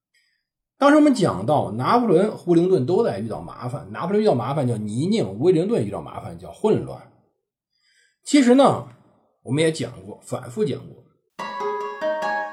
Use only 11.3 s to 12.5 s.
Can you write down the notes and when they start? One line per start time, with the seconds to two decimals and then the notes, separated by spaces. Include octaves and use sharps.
11.39 C#5 B5
11.60 G#4
11.80 C#5
12.01 D#4
12.22 C#5 G#5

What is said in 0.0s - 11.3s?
当时我们讲到，拿破仑、威灵顿都在遇到麻烦。拿破仑遇到麻烦叫泥泞，威灵顿遇到麻烦叫混乱。其实呢，我们也讲过，反复讲过，